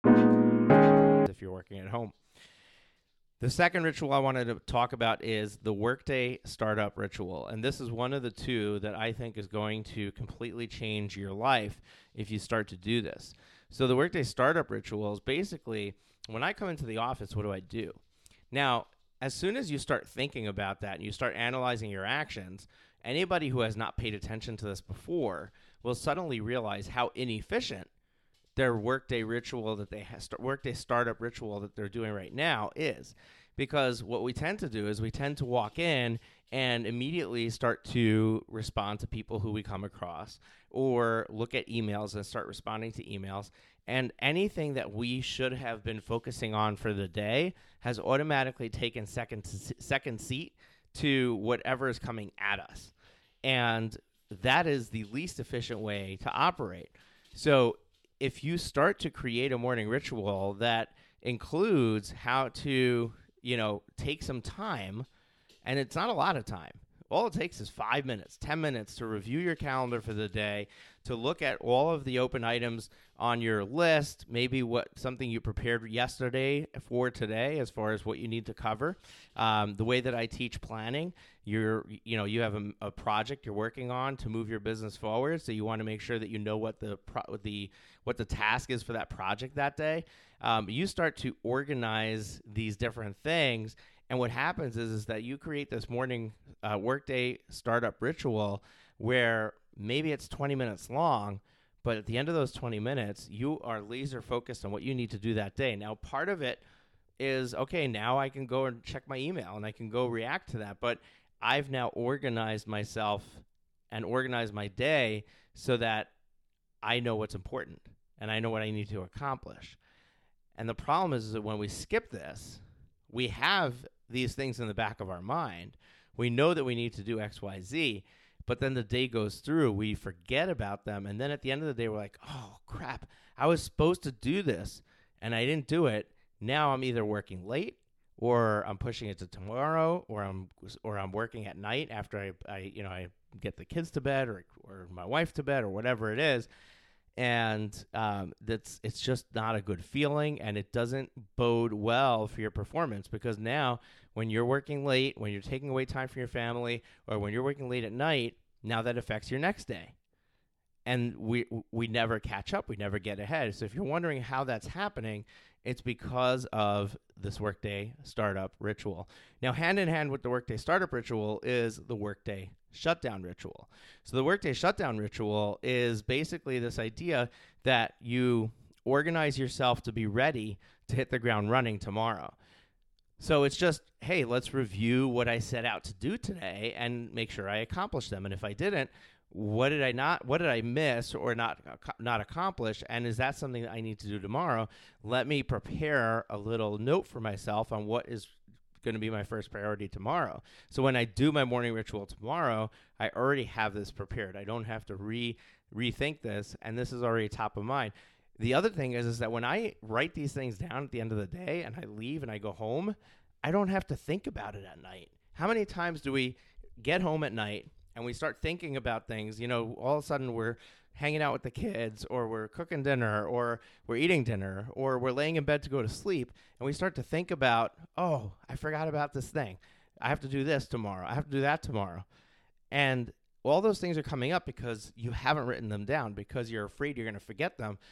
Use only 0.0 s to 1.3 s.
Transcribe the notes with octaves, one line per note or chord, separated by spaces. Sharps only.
A#2 G#3 B3 D#4
D#3 G#3 C#4 G#4